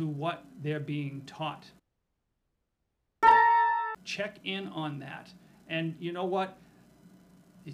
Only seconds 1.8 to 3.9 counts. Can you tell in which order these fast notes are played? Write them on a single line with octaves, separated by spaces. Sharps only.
A4 A#5 A5